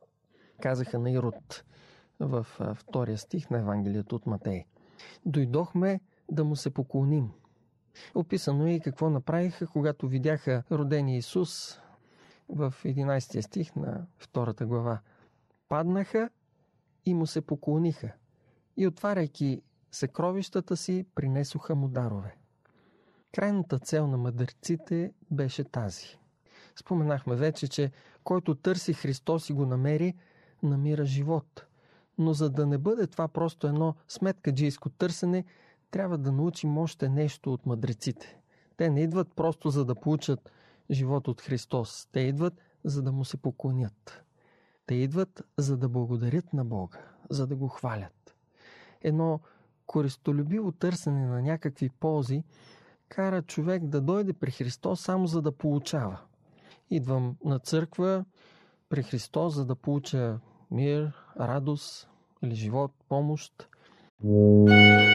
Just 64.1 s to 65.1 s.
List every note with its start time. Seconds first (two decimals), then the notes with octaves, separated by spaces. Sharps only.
64.22 G#2
64.69 F#5